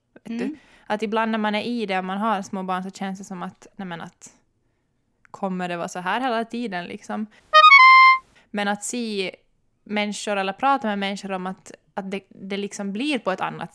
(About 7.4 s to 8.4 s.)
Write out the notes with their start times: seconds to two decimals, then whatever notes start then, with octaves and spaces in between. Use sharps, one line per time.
7.54 D#5
7.62 D#6
7.70 C#6
7.79 C6